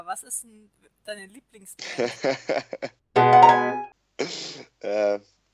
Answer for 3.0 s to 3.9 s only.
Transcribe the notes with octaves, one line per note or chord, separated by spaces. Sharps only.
B2 G#3 B3
F#5
A#5
G#5